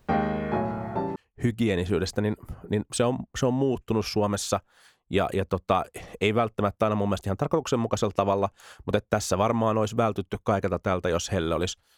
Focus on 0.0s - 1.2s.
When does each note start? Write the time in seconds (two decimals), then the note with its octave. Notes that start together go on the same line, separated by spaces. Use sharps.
0.09 D#2 D#3 G#3 G5
0.52 B1 A2 F#3 G#5
0.95 C#3 E3 G3 A5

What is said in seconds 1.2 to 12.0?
hygienisyydestä, niin, niin se, on, se on muuttunut Suomessa ja, ja tota, ei välttämättä aina mun mielestä ihan tarkoituksenmukaisella tavalla, mutta että tässä varmaan olisi vältytty kaikelta tältä, jos Helle olisi